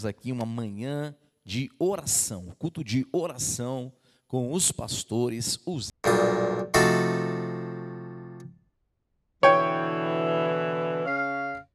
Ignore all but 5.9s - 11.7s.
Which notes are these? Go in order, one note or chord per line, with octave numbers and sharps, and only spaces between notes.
B1 G2 A#2 D#6
C3 F3 A3 D#4 F#4 A4
B2 D3 E3 C#5 G5
C#3 C#4 F5